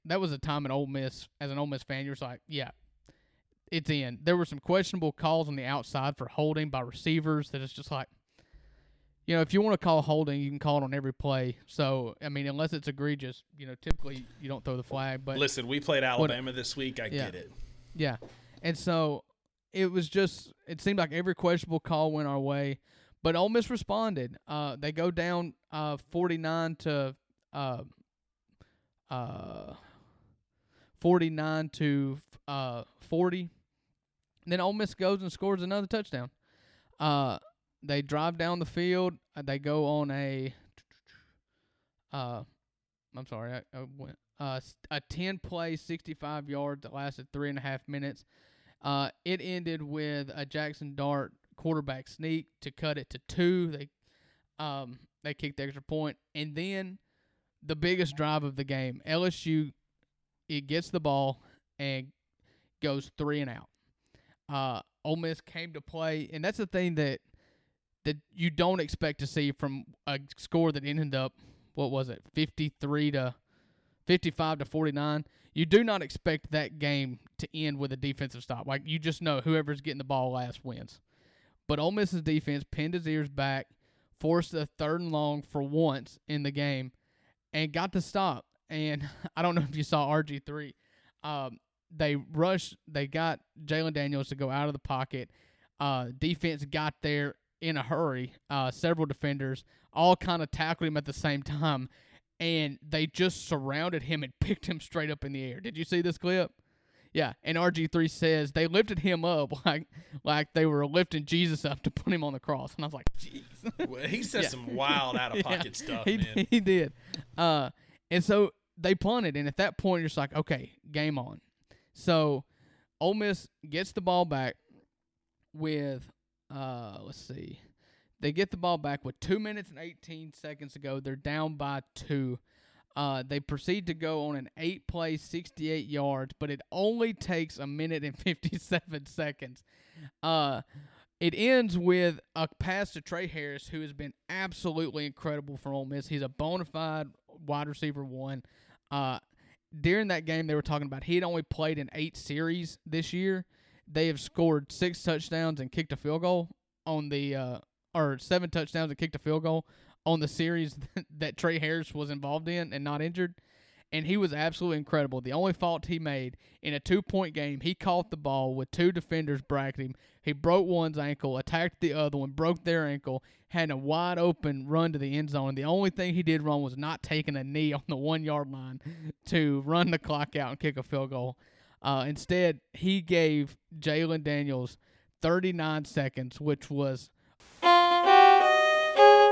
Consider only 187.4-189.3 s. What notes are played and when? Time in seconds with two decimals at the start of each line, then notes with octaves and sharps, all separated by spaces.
187.63 F4
188.04 F#4 G4
188.42 D#5
188.96 G#4 C#5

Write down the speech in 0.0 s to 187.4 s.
That was a time in Ole Miss as an Ole Miss fan. You're just like, yeah, it's in. There were some questionable calls on the outside for holding by receivers. That it's just like, you know, if you want to call holding, you can call it on every play. So, I mean, unless it's egregious, you know, typically you don't throw the flag. But listen, we played Alabama what, this week. I yeah, get it. Yeah, and so it was just. It seemed like every questionable call went our way, but Ole Miss responded. Uh, they go down uh, forty nine to uh, uh, forty nine to uh, forty. And then Ole Miss goes and scores another touchdown. Uh, they drive down the field. Uh, they go on a, uh, I'm sorry, I, I went, uh, a 10 play, 65 yards that lasted three and a half minutes. Uh, it ended with a Jackson Dart quarterback sneak to cut it to two. They, um, they kicked the extra point, and then the biggest drive of the game, LSU, it gets the ball and goes three and out. Uh, Ole Miss came to play, and that's the thing that that you don't expect to see from a score that ended up what was it 53 to 55 to 49 you do not expect that game to end with a defensive stop. Like you just know whoever's getting the ball last wins. But Ole Miss's defense pinned his ears back forced a third and long for once in the game and got the stop. And I don't know if you saw RG3 um, they rushed they got Jalon Daniels to go out of the pocket. Uh, defense got there in a hurry. Uh, several defenders all kind of tackled him at the same time, and they just surrounded him and picked him straight up in the air. Did you see this clip? Yeah, and RG3 says they lifted him up like like they were lifting Jesus up to put him on the cross, and I was like, jeez. well, he said yeah. some wild out of pocket yeah, stuff, he, man. He did. Uh, and so they punted, and at that point, you're just like, okay, game on. So Ole Miss gets the ball back with uh, let's see. They get the ball back with two minutes and 18 seconds to go. They're down by two. Uh, they proceed to go on an eight play, 68 yards, but it only takes a minute and 57 seconds. Uh, it ends with a pass to Tre Harris, who has been absolutely incredible for Ole Miss. He's a bona fide wide receiver one. Uh, during that game, they were talking about he had only played in eight series this year, they have scored six touchdowns and kicked a field goal on the uh, or seven touchdowns and kicked a field goal on the series that Tre Harris was involved in and not injured. And he was absolutely incredible. The only fault he made in a two point game, he caught the ball with two defenders bracketing him. He broke one's ankle, attacked the other one, broke their ankle, had a wide open run to the end zone. The only thing he did wrong was not taking a knee on the one yard line to run the clock out and kick a field goal. Uh, instead, he gave Jalon Daniels 39 seconds, which was